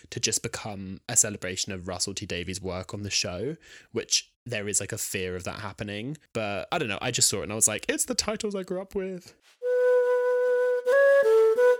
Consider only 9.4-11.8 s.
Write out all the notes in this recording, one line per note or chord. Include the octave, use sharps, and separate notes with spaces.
B4
B4
C#5
A4
B4